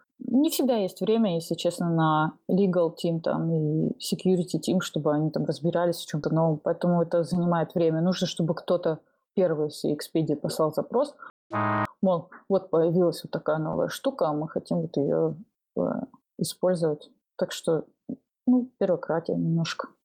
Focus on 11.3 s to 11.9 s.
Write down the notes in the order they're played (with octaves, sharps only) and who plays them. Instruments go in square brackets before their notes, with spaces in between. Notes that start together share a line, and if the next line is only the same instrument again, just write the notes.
[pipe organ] A2 G#3 D#4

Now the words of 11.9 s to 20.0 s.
мол, вот появилась вот такая новая штука, а мы хотим вот ее э, использовать. Так что, ну, бюрократия немножко.